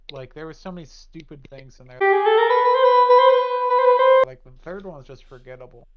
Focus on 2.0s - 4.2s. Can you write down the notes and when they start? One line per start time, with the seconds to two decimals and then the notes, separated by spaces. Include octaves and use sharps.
2.01 G4
2.14 G#4
2.26 A4
2.38 A#4
2.50 B4
2.65 B4
2.75 C5
2.84 B4
3.10 B4
3.19 C5
3.29 B4
3.70 B4
3.79 C5
3.85 B4
3.99 C5